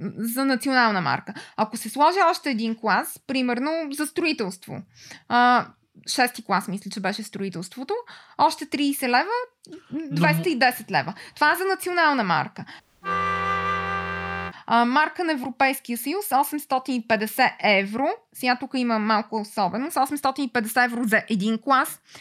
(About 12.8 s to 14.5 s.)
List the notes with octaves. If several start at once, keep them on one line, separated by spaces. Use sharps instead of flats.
F2 G4 B4 D6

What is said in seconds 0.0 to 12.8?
за национална марка. Ако се сложи още един клас, примерно за строителство, а, шести клас, мисля, че беше строителството, още 30 лева, 210 лева. Това е за национална марка.